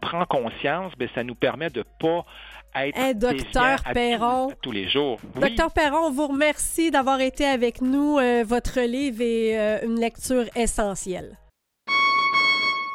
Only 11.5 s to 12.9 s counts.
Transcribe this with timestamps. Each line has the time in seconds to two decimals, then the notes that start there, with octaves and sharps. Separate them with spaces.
11.88 C#6
12.34 C#6